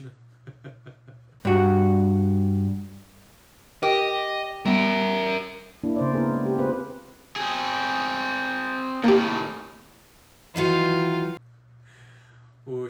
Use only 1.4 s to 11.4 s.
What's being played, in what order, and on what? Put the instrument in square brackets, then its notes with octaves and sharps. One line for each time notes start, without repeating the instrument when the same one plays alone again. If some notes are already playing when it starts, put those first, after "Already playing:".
[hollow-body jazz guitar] G2 F#4
[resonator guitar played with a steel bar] G4 [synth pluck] A#4 [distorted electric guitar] D#5
[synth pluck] G3 B3 [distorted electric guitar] A#4 E5
[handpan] A#3 D4 E4
C#3 C5 D5
A#3 B3 C#4 E4 G#4 A#4
G#3
G4
B3 C4 F4 G#4 B4 C5
[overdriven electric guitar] C4 G#4
[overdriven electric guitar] A2 D#3 [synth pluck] A#3 G4
[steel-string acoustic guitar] D#3 F#3 D#4 [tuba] E3 [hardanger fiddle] F4